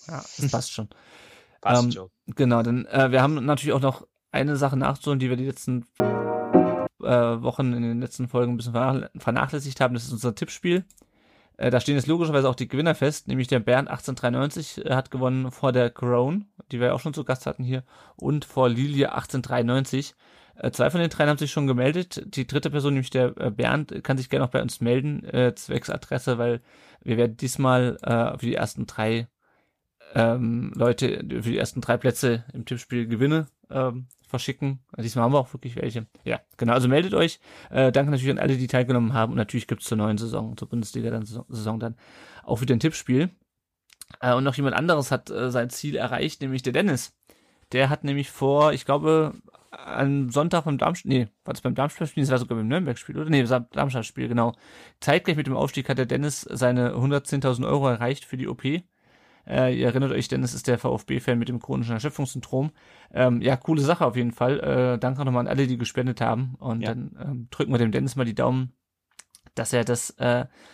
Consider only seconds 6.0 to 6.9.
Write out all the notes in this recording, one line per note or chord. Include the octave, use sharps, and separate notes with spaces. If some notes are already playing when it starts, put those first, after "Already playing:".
Already playing: A#2 G#3 D#4 F#4 A#4
F3 C4 D#4 F#4